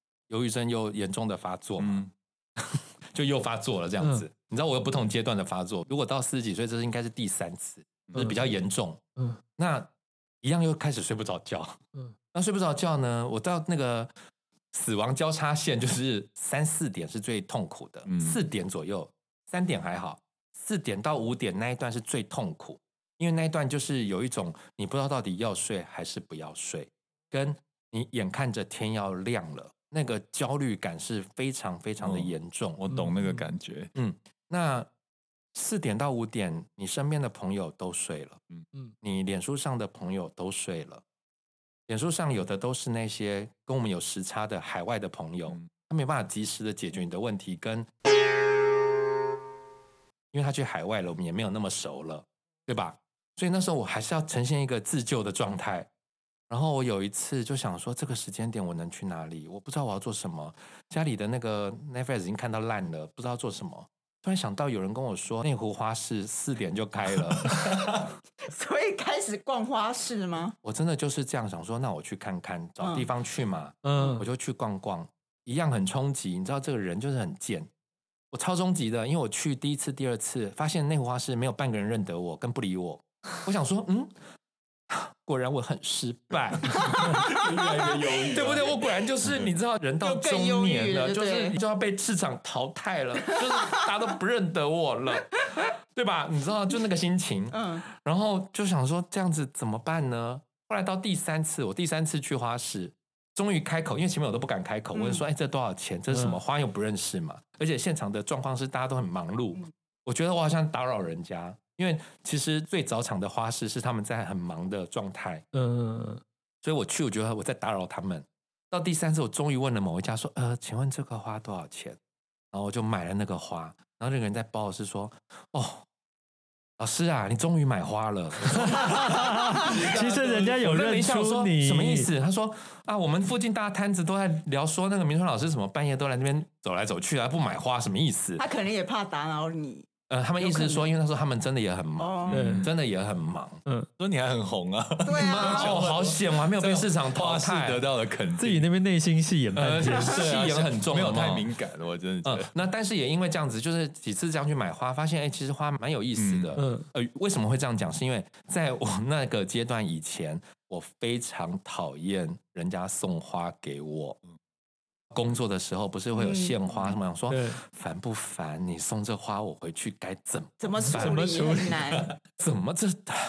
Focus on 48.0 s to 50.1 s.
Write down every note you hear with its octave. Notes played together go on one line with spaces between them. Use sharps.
C3 G#4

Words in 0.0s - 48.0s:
忧郁症又严重的发作嘛，嗯、就又发作了这样子。嗯、你知道我有不同阶段的发作，如果到四十几岁，这是应该是第三次，就是比较严重。嗯，那。一样又开始睡不着觉，嗯，那睡不着觉呢？我到那个死亡交叉线，就是三四点是最痛苦的，嗯，四点左右，三点还好，四点到五点那一段是最痛苦，因为那一段就是有一种你不知道到底要睡还是不要睡，跟你眼看着天要亮了，那个焦虑感是非常非常的严重，哦，我懂那个感觉，嗯，那。四点到五点，你身边的朋友都睡了，嗯嗯，你脸书上的朋友都睡了，脸书上有的都是那些跟我们有时差的海外的朋友，嗯、他没办法及时的解决你的问题，跟